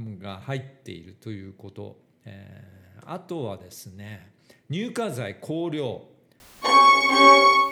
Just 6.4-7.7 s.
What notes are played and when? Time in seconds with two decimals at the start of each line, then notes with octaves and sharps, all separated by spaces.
6.64 C#4 G4 C#6
7.10 C#4 G4 C#6